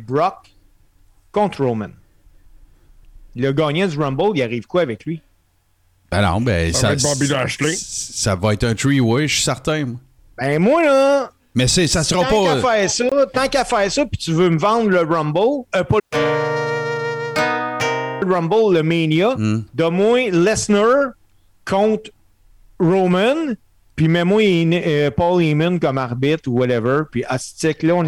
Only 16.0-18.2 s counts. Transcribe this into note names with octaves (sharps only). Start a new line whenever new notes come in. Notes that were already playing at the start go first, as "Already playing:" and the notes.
B2 D3 A#3 A#4
B3 D#4
C3 A#4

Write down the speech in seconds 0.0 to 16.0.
Brock contre Roman. le gagnant du Rumble, il arrive quoi avec lui? Ben non, ben Ça va être Bobby Lashley. Ça va être un three-way, je suis certain. moi. Ben moi, là, Mais c'est, ça sera tant qu'à pas. faire ça, tant qu'à faire ça, puis tu veux me vendre le Rumble, euh, pas